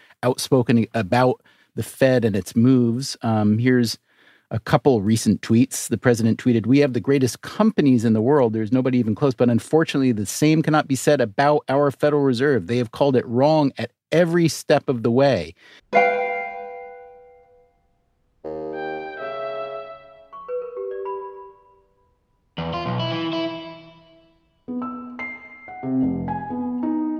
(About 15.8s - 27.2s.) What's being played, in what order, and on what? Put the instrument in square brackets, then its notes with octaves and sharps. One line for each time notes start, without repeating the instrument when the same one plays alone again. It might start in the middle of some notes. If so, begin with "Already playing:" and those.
[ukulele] B4 F5 G5
[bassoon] D#2
[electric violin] G5
[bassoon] C#3 [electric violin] E5
[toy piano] C#6
B4
A#4
G4
D5
B5
[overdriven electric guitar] E2
F4
B1
E4
E3
E4
[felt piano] B3
E6
C7
F#5
C3
F1
G#5
B3
D#4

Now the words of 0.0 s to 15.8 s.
outspoken about the Fed and its moves. Um, here's a couple recent tweets. The president tweeted, We have the greatest companies in the world. There's nobody even close. But unfortunately, the same cannot be said about our Federal Reserve. They have called it wrong at every step of the way